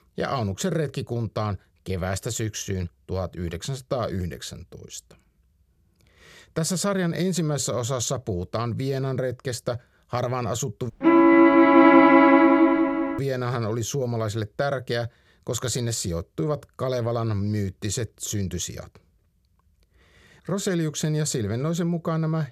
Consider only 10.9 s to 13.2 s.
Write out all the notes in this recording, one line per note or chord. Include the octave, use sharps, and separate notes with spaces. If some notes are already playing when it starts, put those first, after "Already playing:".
C#4 E4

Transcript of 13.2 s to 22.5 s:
Vienahan oli suomalaisille tärkeä, koska sinne sijoittuivat Kalevalan myyttiset syntysijat. Roseliuksen ja Silvennoisen mukaan nämä